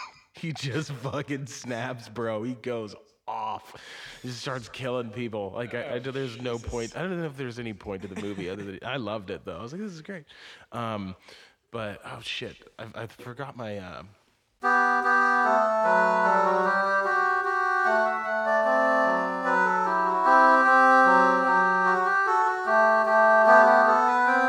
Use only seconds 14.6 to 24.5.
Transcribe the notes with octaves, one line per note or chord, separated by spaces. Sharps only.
B3 G4
B3 G4
A3 A4
F#3 B4
G3 A4
F#4
G3 G4
G4
F#4 G4
F#4 G4
A3 F#5
E5
A3 F#5
D5
C4 D5
F#3
F#3 B4
A4
E4 G4
F#4
C4 G4
C4
F#3
F#3
F#4
G4
F#4 A4
F#4
A3 G4
A3 G4
B3 G4
G4
B3 A4
B4
C4 G5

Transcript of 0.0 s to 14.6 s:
just fucking snaps, bro. He goes off. He starts killing people. Like I, I there's no point. I don't know if there's any point to the movie other than I loved it though. I was like, this is great. Um, but oh shit, I, I forgot my uh,